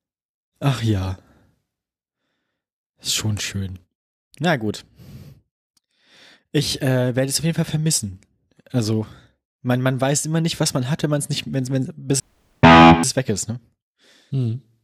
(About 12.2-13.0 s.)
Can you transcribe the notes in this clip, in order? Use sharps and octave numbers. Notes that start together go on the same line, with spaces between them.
E2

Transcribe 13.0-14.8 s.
es weg ist, ne? Hm.